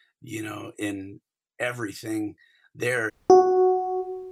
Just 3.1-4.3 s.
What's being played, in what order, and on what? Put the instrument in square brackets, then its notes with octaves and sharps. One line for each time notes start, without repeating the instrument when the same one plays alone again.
[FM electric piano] F#4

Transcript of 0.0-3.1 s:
you know in everything there.